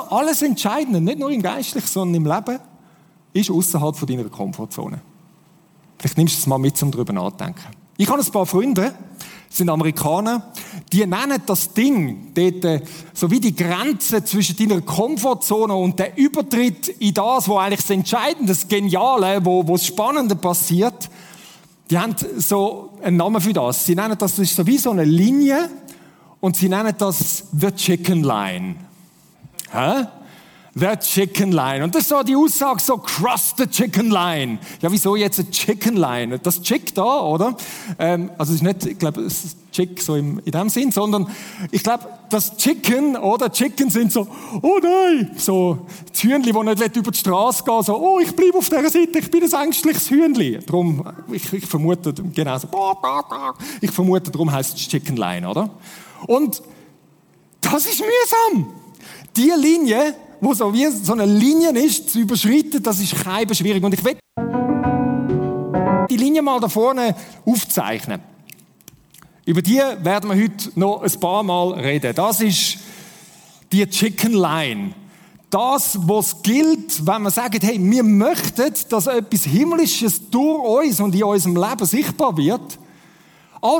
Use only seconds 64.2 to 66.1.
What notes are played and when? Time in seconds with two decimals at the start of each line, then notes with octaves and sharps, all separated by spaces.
64.37 C#3 F#3 A#3 C#4
64.53 B3
64.69 D4
64.83 C#3 F#3 B3 C#4
65.29 D3 A#3 D4 F#4
65.74 D3 F#3 A#3 D4 F#4
65.86 G3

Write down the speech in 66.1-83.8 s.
die Linie mal da vorne aufzeichnen. Über die werden wir heute noch ein paar Mal reden. Das ist die Chicken Line. Das, was gilt, wenn wir sagen, hey, wir möchten, dass etwas Himmlisches durch uns und in unserem Leben sichtbar wird. All